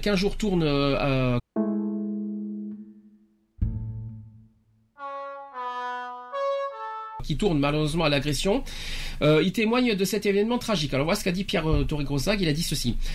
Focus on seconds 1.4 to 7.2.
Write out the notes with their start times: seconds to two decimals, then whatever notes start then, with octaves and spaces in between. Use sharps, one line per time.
1.56 G#3 A3 E4
3.62 A2
4.98 C#4
5.54 B3
6.33 C#5
6.72 A4